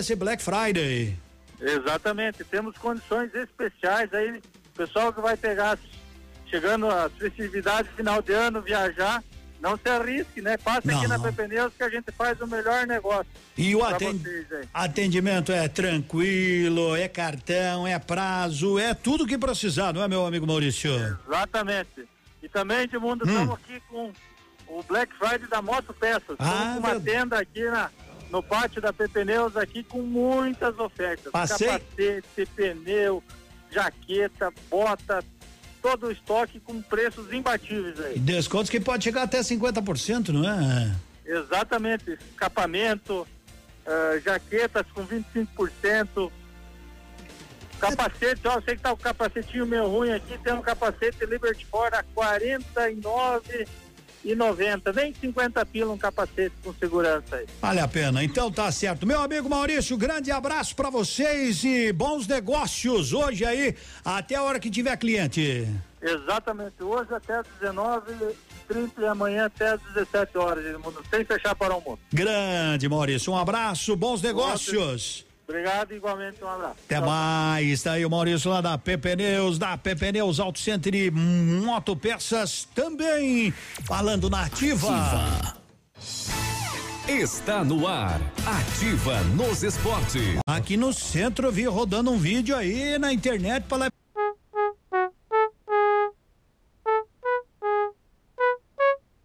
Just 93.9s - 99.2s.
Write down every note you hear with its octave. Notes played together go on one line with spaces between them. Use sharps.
G#4
G#4
F#4
A4
G#4
A4
B4
G#4
B4
C#5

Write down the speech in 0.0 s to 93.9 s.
esse Black Friday. Exatamente, temos condições especiais aí, pessoal que vai pegar, chegando às festividades final de ano, viajar, não se arrisque, né? Passe aqui Não. na Pepneus que a gente faz o melhor negócio. E o pra aten- vocês aí. atendimento é tranquilo, é cartão, é prazo, é tudo que precisar, não é, meu amigo Maurício? Exatamente. E também, Edmundo, Hum. estamos aqui com o Black Friday da Moto Peças. Ah, Estamos com uma verdade. tenda aqui na, no pátio da Pepneus aqui com muitas ofertas. Passei. Capacete, pneu, jaqueta, bota, todo o estoque com preços imbatíveis aí. Descontos que pode chegar até 50%, não é? Exatamente, escapamento, ah, jaquetas com 25%. Capacete, ó, eu sei que tá o capacetinho meio ruim aqui, tem um capacete Liberty Ford a 49 e 90, nem 50 pila um capacete com segurança aí. Vale a pena. Então tá certo. Meu amigo Maurício, grande abraço pra vocês e bons negócios hoje aí, até a hora que tiver cliente. Exatamente, hoje até às 19h30 e amanhã até às 17 horas, sem fechar para o almoço. Grande Maurício, um abraço, bons negócios. Obrigado, igualmente, um abraço. Até mais, tá aí o Maurício lá da PP Neus, da PP Neus Auto Center e Motopeças também, falando na ativa. Está no ar. Ativa nos esportes. Aqui no centro eu vi rodando um vídeo aí na internet pra lá e